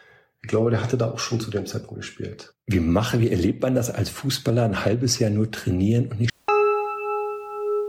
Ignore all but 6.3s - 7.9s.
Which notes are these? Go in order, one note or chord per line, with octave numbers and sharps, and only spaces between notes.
G#4 E6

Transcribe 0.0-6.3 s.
Ich glaube, der hatte da auch schon zu dem Zeitpunkt gespielt. Wie mache, wie erlebt man das als Fußballer, ein halbes Jahr nur trainieren und nicht